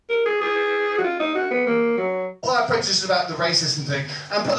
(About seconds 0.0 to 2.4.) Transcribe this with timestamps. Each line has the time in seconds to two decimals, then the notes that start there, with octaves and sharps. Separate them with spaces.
0.09 A#4
0.25 G#4
0.41 G#4
0.98 F#4
1.04 F4
1.20 D#4
1.35 F#4
1.51 B3
1.66 A#3
1.97 F#3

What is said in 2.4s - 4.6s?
all our prejudices about the racism thing and put